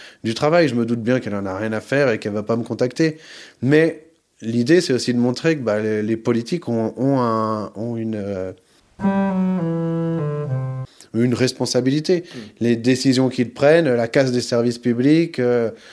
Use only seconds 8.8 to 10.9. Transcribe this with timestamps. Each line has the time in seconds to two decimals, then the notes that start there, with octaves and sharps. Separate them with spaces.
9.00 G3
9.30 F#3
9.59 E3
10.18 D3
10.47 C3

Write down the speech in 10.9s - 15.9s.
une responsabilité. Mmh. Les décisions qu'ils prennent, la casse des services publics, euh,